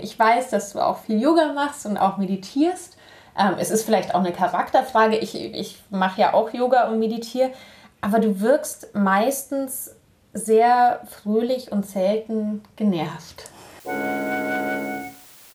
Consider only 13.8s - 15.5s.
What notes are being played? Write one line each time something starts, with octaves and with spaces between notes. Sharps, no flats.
C#2 A2 D3 G#3 C#4 F#5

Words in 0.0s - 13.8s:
Ich weiß, dass du auch viel Yoga machst und auch meditierst. Ähm, es ist vielleicht auch eine Charakterfrage. Ich, ich mache ja auch Yoga und meditiere, aber du wirkst meistens sehr fröhlich und selten genervt.